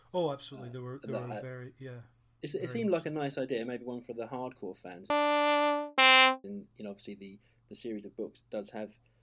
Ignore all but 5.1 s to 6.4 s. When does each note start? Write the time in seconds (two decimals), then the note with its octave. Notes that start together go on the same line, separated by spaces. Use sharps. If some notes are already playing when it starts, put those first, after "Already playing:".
Already playing: D4
5.98 C4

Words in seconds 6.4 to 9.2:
And you know, obviously the the series of books does have